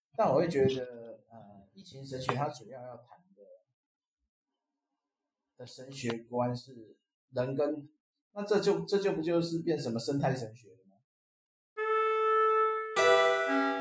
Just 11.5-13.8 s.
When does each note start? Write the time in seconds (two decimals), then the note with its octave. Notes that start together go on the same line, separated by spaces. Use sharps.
11.78 A4
12.97 G4 B4 E5
13.48 C#4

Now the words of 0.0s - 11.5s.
但我会觉得，呃，异形神学它主要要谈的的神学观是人跟。那这就这就不就是变什么生态神学了吗？